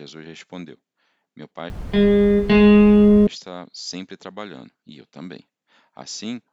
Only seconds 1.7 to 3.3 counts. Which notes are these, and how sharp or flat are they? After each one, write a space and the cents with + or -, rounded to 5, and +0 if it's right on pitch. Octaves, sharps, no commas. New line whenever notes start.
G#3 -35
G#3 +0